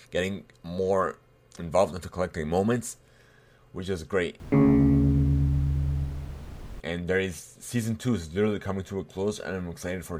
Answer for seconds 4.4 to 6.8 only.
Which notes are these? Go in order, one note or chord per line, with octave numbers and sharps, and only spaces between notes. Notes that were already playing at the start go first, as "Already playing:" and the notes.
D2 C#3